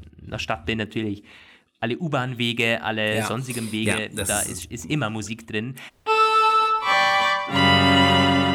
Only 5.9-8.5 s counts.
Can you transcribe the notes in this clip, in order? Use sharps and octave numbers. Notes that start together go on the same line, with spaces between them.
A4 E6
D5 G5 B5 C#6 D6
F#2 C#3 G3 F5 B5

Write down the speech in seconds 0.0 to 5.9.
in der Stadt bin, natürlich alle U-Bahn-Wege, alle ja. sonstigen Wege, ja, da ist, ist immer Musik drin.